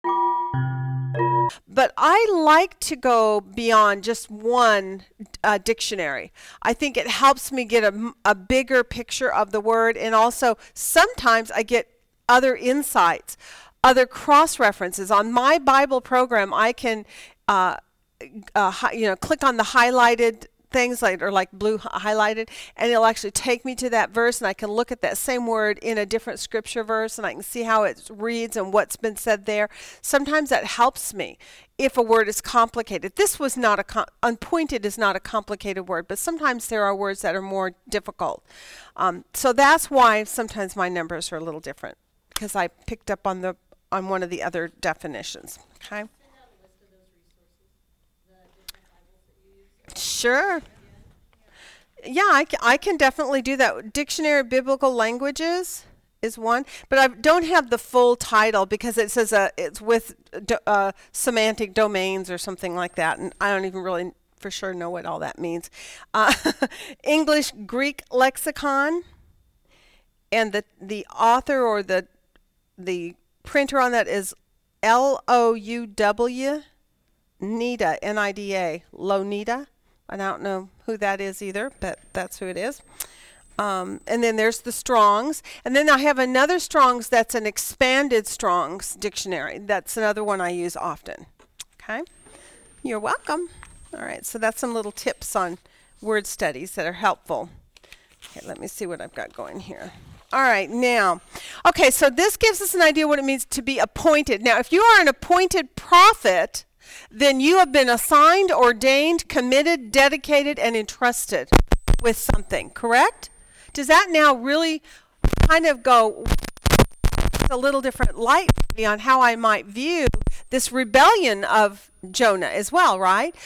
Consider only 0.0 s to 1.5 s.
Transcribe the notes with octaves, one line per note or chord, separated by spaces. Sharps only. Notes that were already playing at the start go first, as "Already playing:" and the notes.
F4 G5 D6
C3
F4 A#4 D5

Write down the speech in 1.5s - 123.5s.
But I like to go beyond just one uh, dictionary. I think it helps me get a bigger picture of the word and also sometimes I get other insights, other cross references. On my Bible program, I can, uh, uh, you know, click on the highlighted things like are like blue highlighted, and it'll actually take me to that verse, and I can look at that same word in a different scripture verse, and I can see how it reads and what's been said there. Sometimes that helps me if a word is complicated. This was not a com- unpointed is not a complicated word, but sometimes there are words that are more difficult. Um, so that's why sometimes my numbers are a little different because I picked up on the on one of the other definitions. Okay. Send out a list of those resources, the different Bibles that you use. Sure. Yeah, I, can definitely do that. Dictionary of Biblical Languages is one, but I don't have the full title because it says uh, it's with do, uh, semantic domains or something like that, and I don't even really for sure know what all that means. Uh, English Greek lexicon, and the the author or the the printer on that is L O U W Nida, N I D A, Louw-Nida. I don't know who that is either, but that's who it is. Um, and then there's the Strong's. And then I have another Strong's that's an expanded Strong's dictionary. That's another one I use often. Okay? You're welcome. All right, so that's some little tips on word studies that are helpful. Okay, let me see what I've got going here. All right, now, okay, so this gives us an idea what it means to be appointed. Now, if you are an appointed prophet, then you have been assigned, ordained, committed, dedicated, and entrusted with something, correct? Does that now really kind of go a little different light on how I might view this rebellion of Jonah as well, right?